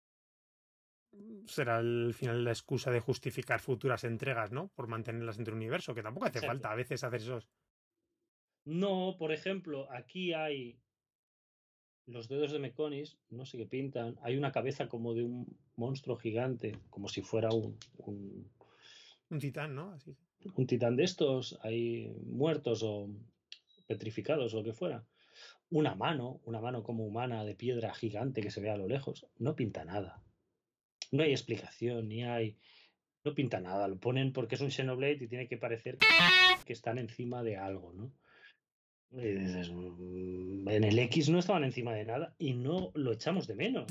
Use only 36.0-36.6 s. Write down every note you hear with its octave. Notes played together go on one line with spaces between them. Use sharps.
A4
E4
F3
F#4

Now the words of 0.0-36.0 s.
Será al final la excusa de justificar futuras entregas, ¿no? Por mantenerlas dentro del universo, que tampoco hace Exacto. falta a veces hacer esos. No, por ejemplo, aquí hay los dedos de Meconis, no sé qué pintan. Hay una cabeza como de un monstruo gigante, como si fuera un, un, Un titán, ¿no? Así. un titán de estos. Hay muertos o petrificados o lo que fuera. Una mano, una mano como humana de piedra gigante que se ve a lo lejos. No pinta nada. No hay explicación, ni hay. No pinta nada. Lo ponen porque es un Xenoblade y tiene que parecer